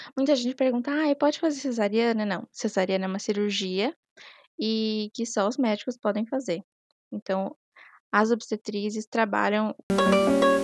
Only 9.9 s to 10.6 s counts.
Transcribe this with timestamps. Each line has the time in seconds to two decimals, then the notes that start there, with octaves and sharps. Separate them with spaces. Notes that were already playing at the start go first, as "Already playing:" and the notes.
Already playing: G3
9.98 C#5
10.06 G3
10.12 D5
10.27 C#4
10.42 C#5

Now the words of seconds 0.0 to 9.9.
muita gente pergunta: ah, pode fazer cesariana? Não, cesariana é uma cirurgia e que só os médicos podem fazer. Então, as obstetrizes trabalham